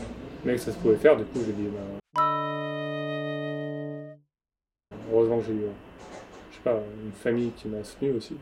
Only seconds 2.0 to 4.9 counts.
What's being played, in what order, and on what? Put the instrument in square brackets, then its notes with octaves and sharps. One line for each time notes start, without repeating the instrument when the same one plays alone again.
[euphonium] D3 [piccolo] D#5 [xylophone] B5 E6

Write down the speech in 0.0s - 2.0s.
mais que ça se pouvait faire. Du coup, j'ai dit, ben,